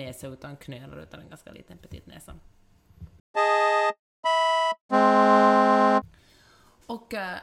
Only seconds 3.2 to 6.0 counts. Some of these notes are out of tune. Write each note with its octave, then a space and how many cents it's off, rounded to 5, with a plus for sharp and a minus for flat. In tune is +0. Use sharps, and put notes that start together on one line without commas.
G#4 -15 D#5 +0 A5 +0
E5 -25 B5 +0
G#3 +25 C4 +0